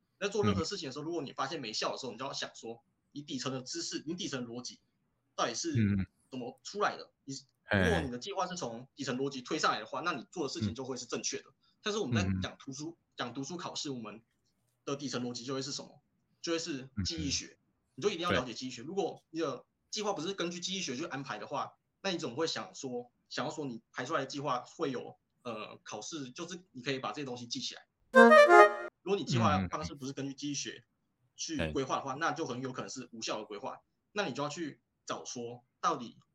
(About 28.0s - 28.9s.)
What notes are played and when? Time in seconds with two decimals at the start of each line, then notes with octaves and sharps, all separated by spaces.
28.16 A#3 C5
28.30 D#5
28.37 D5
28.48 F4 G#4
28.58 D#5